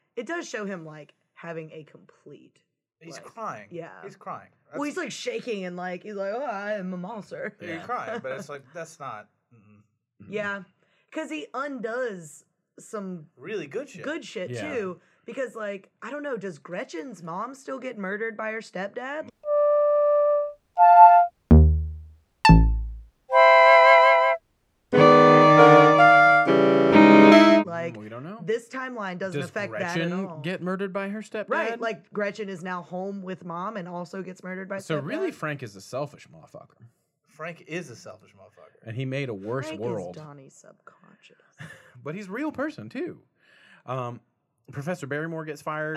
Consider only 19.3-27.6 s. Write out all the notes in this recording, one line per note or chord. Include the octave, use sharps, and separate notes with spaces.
D5
F5 A5
D#2
A1 A5
C5 E5 G5 B5
D#3 G#3 B3 D5
D3 A#4
F5
C#3 E3 G3
G#3 D#4
E4 E5